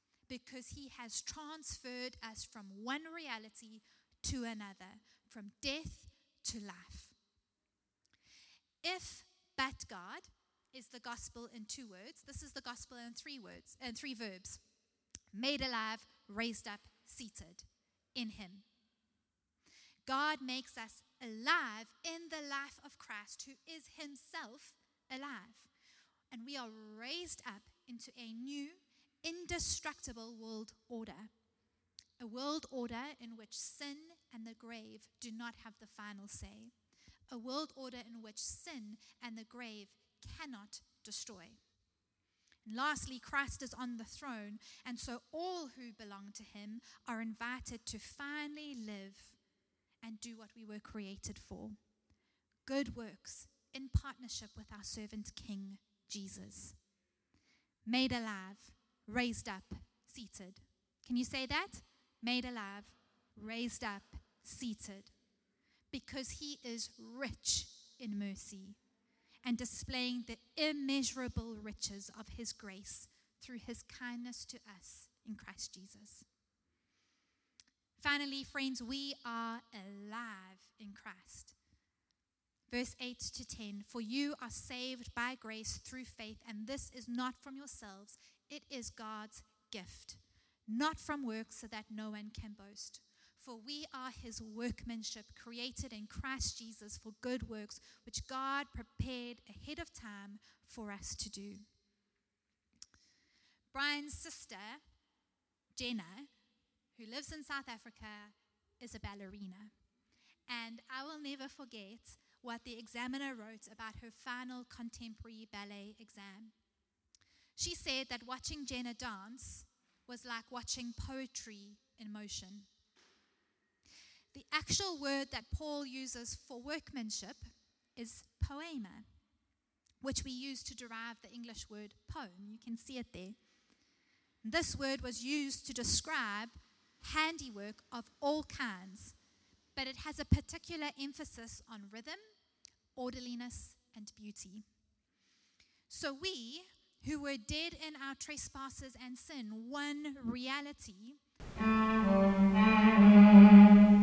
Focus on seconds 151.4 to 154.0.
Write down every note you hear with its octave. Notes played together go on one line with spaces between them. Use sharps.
A3
G3
A3
G#3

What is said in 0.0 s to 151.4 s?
because he has transferred us from one reality to another, from death to life. If but God is the gospel in two words, this is the gospel in three words and three verbs. Made alive, raised up, seated in him. God makes us alive in the life of Christ, who is himself alive. And we are raised up into a new, indestructible world order. A world order in which sin and the grave do not have the final say. A world order in which sin and the grave cannot destroy. And lastly, Christ is on the throne, and so all who belong to him are invited to finally live and do what we were created for good works in partnership with our servant King Jesus. Made alive, raised up, seated. Can you say that? Made alive, raised up, seated. Because he is rich in mercy and displaying the immeasurable riches of his grace through his kindness to us in Christ Jesus. Finally, friends, we are alive in Christ. Verse 8 to 10 For you are saved by grace through faith, and this is not from yourselves, it is God's gift, not from works, so that no one can boast. For we are his workmanship, created in Christ Jesus for good works, which God prepared ahead of time for us to do. Brian's sister, Jenna, who lives in South Africa, is a ballerina. And I will never forget what the examiner wrote about her final contemporary ballet exam. She said that watching Jenna dance was like watching poetry in motion. The actual word that Paul uses for workmanship is poema, which we use to derive the English word poem. You can see it there. This word was used to describe handiwork of all kinds, but it has a particular emphasis on rhythm, orderliness, and beauty. So we, who were dead in our trespasses and sin, one reality,